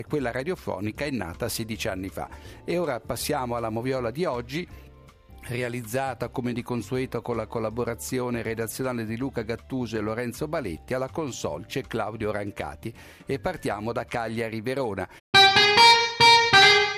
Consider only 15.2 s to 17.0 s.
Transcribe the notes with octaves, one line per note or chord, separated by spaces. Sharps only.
G4
G#4
A#4
A#4
G4
G#4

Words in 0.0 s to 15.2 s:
Quella radiofonica è nata 16 anni fa. E ora passiamo alla Moviola di oggi realizzata come di consueto con la collaborazione redazionale di Luca Gattuso e Lorenzo Baletti, alla console c'è Claudio Rancati e partiamo da Cagliari-Verona.